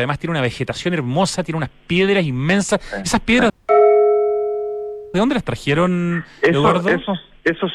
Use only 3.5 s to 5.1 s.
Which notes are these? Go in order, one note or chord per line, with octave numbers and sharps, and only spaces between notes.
G#4 E5 F5 E6 C#7